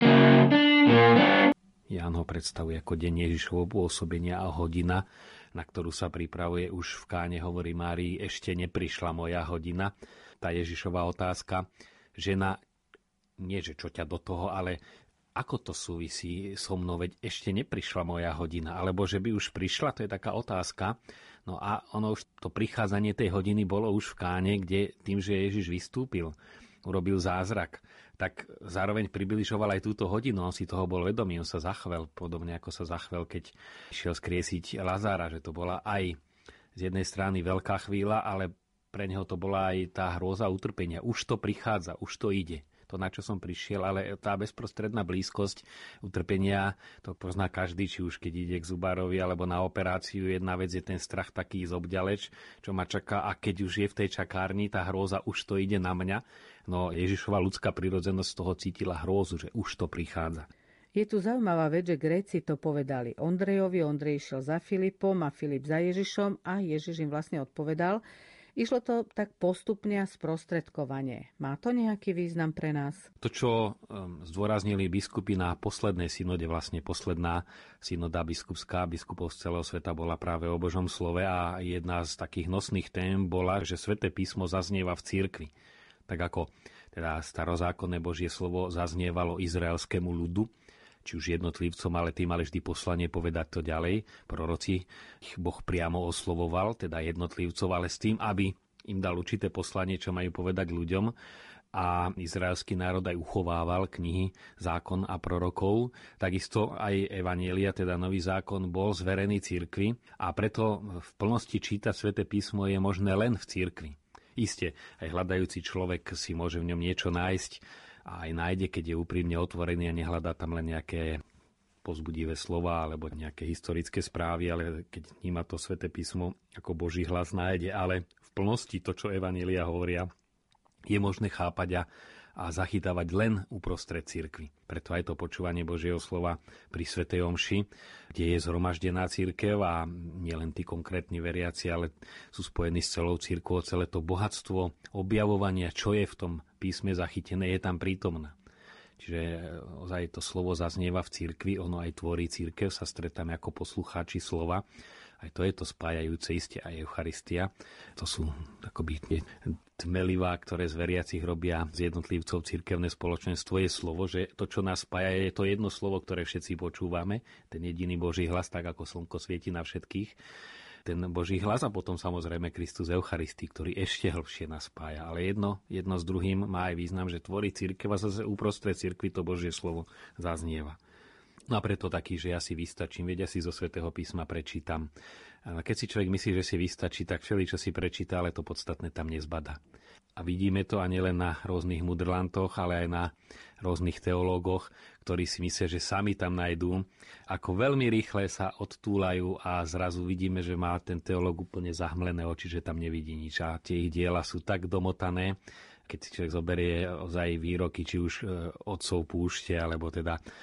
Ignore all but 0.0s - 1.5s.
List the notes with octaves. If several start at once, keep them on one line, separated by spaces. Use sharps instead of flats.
C#3 A#3
D4
A#2 A#3
B3 D4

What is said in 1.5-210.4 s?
Ján ho predstavuje ako deň Ježišovho pôsobenia a hodina, na ktorú sa pripravuje už v káne, hovorí Márii, ešte neprišla moja hodina tá Ježišová otázka. Žena, nie že čo ťa do toho, ale ako to súvisí so mnou, veď ešte neprišla moja hodina, alebo že by už prišla, to je taká otázka. No a ono už to prichádzanie tej hodiny bolo už v káne, kde tým, že Ježiš vystúpil, urobil zázrak, tak zároveň približoval aj túto hodinu, on si toho bol vedomý, on sa zachvel, podobne ako sa zachvel, keď šiel skriesiť Lazára, že to bola aj z jednej strany veľká chvíľa, ale pre neho to bola aj tá hrôza utrpenia. Už to prichádza, už to ide to, na čo som prišiel, ale tá bezprostredná blízkosť utrpenia, to pozná každý, či už keď ide k zubárovi alebo na operáciu. Jedna vec je ten strach taký zobďaleč, čo ma čaká a keď už je v tej čakárni, tá hrôza už to ide na mňa. No Ježišova ľudská prírodzenosť z toho cítila hrôzu, že už to prichádza. Je tu zaujímavá vec, že Gréci to povedali Ondrejovi, Ondrej išiel za Filipom a Filip za Ježišom a Ježiš im vlastne odpovedal, Išlo to tak postupne a sprostredkovanie. Má to nejaký význam pre nás? To, čo um, zdôraznili biskupy na poslednej synode, vlastne posledná synoda biskupská, biskupov z celého sveta bola práve o Božom slove a jedna z takých nosných tém bola, že sväté písmo zaznieva v cirkvi. Tak ako teda starozákonné Božie slovo zaznievalo izraelskému ľudu, či už jednotlivcom, ale tí mali vždy poslanie povedať to ďalej. Proroci ich Boh priamo oslovoval, teda jednotlivcov, ale s tým, aby im dal určité poslanie, čo majú povedať ľuďom a izraelský národ aj uchovával knihy zákon a prorokov. Takisto aj Evanielia, teda nový zákon, bol zverený cirkvi a preto v plnosti čítať sväté písmo je možné len v cirkvi. Isté, aj hľadajúci človek si môže v ňom niečo nájsť, a aj nájde, keď je úprimne otvorený a nehľadá tam len nejaké pozbudivé slova alebo nejaké historické správy, ale keď vníma to sväté písmo ako Boží hlas nájde, ale v plnosti to, čo Evanília hovoria, je možné chápať a a zachytávať len uprostred cirkvy. Preto aj to počúvanie Božieho slova pri Svetej Omši, kde je zhromaždená církev a nielen tí konkrétni veriaci, ale sú spojení s celou církvou, celé to bohatstvo objavovania, čo je v tom písme zachytené, je tam prítomné. Čiže e, ozaj to slovo zaznieva v cirkvi, ono aj tvorí církev, sa stretáme ako poslucháči slova aj to je to spájajúce isté aj Eucharistia. To sú akoby tmelivá, ktoré z veriacich robia z jednotlivcov cirkevné spoločenstvo, je slovo, že to, čo nás spája, je to jedno slovo, ktoré všetci počúvame, ten jediný Boží hlas, tak ako slnko svieti na všetkých ten Boží hlas a potom samozrejme Kristus Eucharistii, ktorý ešte hĺbšie nás spája. Ale jedno, jedno s druhým má aj význam, že tvorí církev a zase uprostred církvy to Božie slovo zaznieva. No a preto taký, že ja si vystačím, vedia si zo svätého písma prečítam. Keď si človek myslí, že si vystačí, tak všeli, čo si prečíta, ale to podstatné tam nezbada. A vidíme to ani len na rôznych mudrlantoch, ale aj na rôznych teológoch, ktorí si myslia, že sami tam nájdú, ako veľmi rýchle sa odtúlajú a zrazu vidíme, že má ten teológ úplne zahmlené oči, že tam nevidí nič. A tie ich diela sú tak domotané, keď si človek zoberie ozaj výroky, či už e, otcov púšte, alebo teda